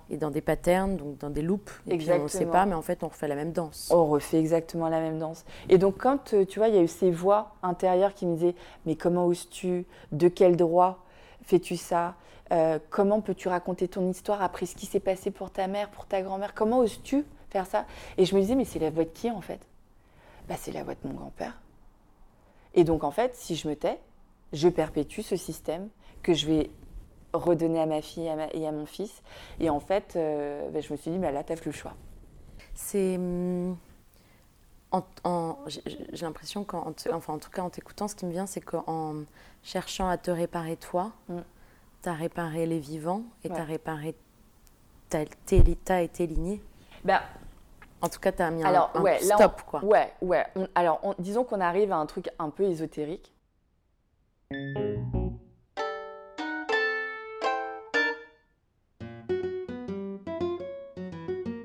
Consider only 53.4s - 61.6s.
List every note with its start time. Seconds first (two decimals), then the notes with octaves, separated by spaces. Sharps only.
54.51 C#3 A6
54.76 G#2 C3 G#3
54.96 B1
55.14 A#1 F#3
55.77 G3 A4
56.38 D#4 F#5
56.69 C4 A4 A5
57.42 E4 C5 G5
57.94 D4 D#4 A#4 A5
59.00 A#2
59.29 F#4
59.43 F#4
59.68 B3
59.88 G3
60.27 E4
60.41 F4
60.60 C#5
60.97 F#3
61.12 E3
61.28 F#4
61.46 A#3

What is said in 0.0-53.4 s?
Et dans des patterns, donc dans des loops. Et puis on ne sait Exactement. pas, mais en fait on refait la même danse. On refait exactement la même danse. Et donc quand, euh, tu vois, il y a eu ces voix intérieures qui me disaient, mais comment oses-tu? De quel droit? Fais-tu ça? Euh, Comment peux-tu raconter ton histoire après ce qui s'est passé pour ta mère, pour ta grand-mère? Comment oses-tu faire ça? Et je me disais, mais c'est la voix de qui en fait? Bah, C'est la voix de mon grand-père. Et donc en fait, si je me tais, je perpétue ce système que je vais redonner à ma fille et à, mon fils. Et en fait, euh, ben, je me suis dit, bah, là, t'as plus le choix. C'est. En- en- J'ai l'impression qu'en enfin, en tout cas, en t'écoutant, ce qui me vient, c'est qu'en cherchant à te réparer toi, Mm. tu as réparé les vivants et tu Ouais. as réparé ta, ta et tes lignées. Bah, En tout cas, tu as mis un- Alors, un, ouais, là, stop, on- quoi. Ouais, ouais. On- alors, on- disons qu'on arrive à un truc un peu ésotérique.